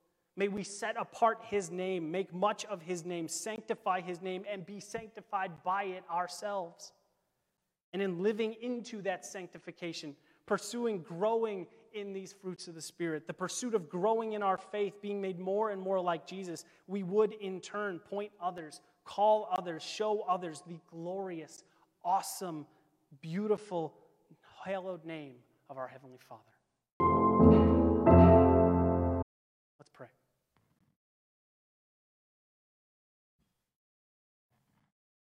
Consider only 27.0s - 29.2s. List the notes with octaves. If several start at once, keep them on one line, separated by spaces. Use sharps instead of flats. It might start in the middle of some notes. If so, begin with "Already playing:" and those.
Already playing: F1 F2 C3 E3 C6
E2 E3 A3 C4
F2 C3 F3 C4 E5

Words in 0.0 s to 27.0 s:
May we set apart His name, make much of His name, sanctify His name, and be sanctified by it ourselves. And in living into that sanctification, pursuing growing in these fruits of the Spirit, the pursuit of growing in our faith, being made more and more like Jesus, we would in turn point others call others, show others the glorious, awesome, beautiful, hallowed name of our Heavenly Father.